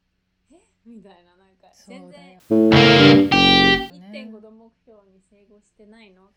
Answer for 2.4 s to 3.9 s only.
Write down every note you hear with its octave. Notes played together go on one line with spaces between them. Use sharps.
A2
C#2 A#3
G2
F#1 G4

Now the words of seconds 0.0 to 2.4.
え？みたいななんか全ね。